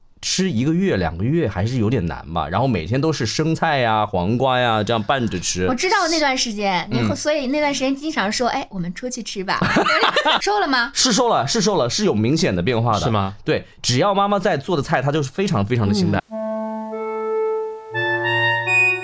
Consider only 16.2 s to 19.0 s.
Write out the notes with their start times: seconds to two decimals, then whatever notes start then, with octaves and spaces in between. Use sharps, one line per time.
16.31 A3
16.92 A4
17.93 A#2 A5
18.23 A#5
18.67 F#4 D#7